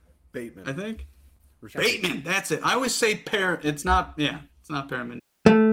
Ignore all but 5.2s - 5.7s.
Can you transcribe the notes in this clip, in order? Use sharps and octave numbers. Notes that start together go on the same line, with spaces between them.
A3